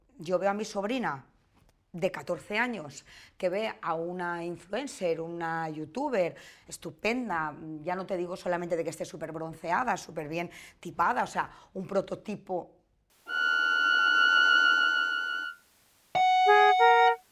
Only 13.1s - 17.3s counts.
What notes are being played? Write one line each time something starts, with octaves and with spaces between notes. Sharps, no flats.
F6 F#6
F#5
G#4
A#4